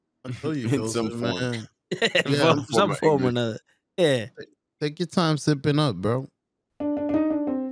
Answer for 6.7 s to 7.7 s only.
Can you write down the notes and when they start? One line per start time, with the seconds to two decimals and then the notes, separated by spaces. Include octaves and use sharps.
6.80 D4
6.97 D4
7.09 D4
7.14 D#4
7.30 D4
7.47 C4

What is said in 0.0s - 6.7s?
I told you, In some form. man. some, some some form or another. Yeah. Take your time sipping up, bro.